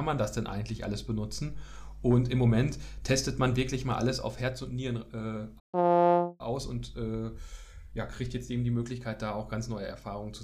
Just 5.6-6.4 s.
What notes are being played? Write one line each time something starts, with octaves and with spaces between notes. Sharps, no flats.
F3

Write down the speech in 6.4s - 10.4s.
aus und äh, ja, kriegt jetzt eben die Möglichkeit, da auch ganz neue Erfahrungen zu